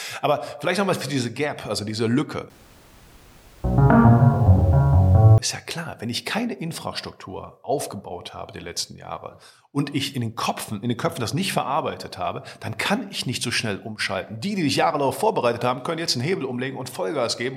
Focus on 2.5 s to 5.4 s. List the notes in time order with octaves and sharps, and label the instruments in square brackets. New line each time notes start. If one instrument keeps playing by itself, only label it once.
[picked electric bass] B1
C#3
A#3
A#2
C#3
G#2
F#2
D#2
C#3
F#2
A2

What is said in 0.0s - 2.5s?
Aber vielleicht nochmal für diese Gap, also diese Lücke.